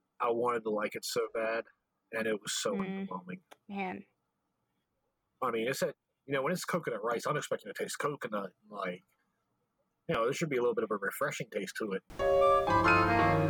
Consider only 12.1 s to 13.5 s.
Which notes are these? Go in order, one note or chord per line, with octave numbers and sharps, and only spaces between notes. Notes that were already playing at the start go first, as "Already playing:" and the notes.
G4 C#5 D#5 F5
D6
G2 F3 E4 C5 G#5 B5
D#4 F4 A4 C6 F6 D#7
A#3
D#3 C#4